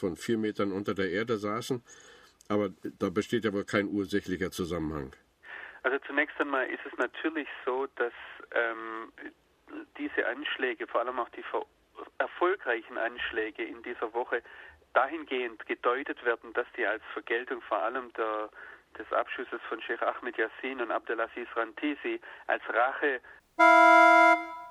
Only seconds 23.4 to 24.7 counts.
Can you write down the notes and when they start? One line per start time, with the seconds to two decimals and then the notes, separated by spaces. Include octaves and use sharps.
23.59 E4 F5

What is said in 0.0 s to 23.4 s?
von vier Metern unter der Erde saßen. Aber da besteht ja wohl kein ursächlicher Zusammenhang. Also zunächst einmal ist es natürlich so, dass ähm, diese Anschläge, vor allem auch die Ver erfolgreichen Anschläge in dieser Woche dahingehend gedeutet werden, dass die als Vergeltung vor allem der, des Abschusses von Sheikh Ahmed Yassin und Abdelaziz Rantisi als Rache